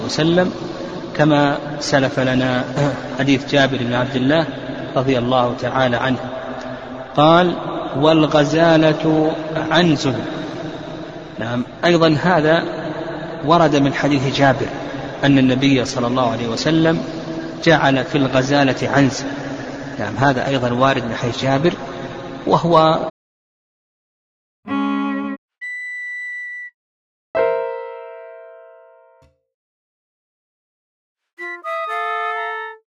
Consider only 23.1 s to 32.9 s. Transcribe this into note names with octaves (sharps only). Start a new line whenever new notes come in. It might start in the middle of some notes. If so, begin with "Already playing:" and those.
G#3 C#4
B6
A#4 C5 E5
F4 B6
E5 D#6
A4 F5
A#5